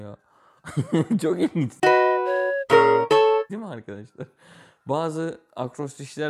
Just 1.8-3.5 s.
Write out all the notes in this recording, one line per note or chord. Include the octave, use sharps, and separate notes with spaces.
F#4 B4 D#5
C#5
A#2 C#4 G#4 A#4
A4 C#5 A5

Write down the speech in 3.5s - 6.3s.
değil mi arkadaşlar? Bazı akrostişler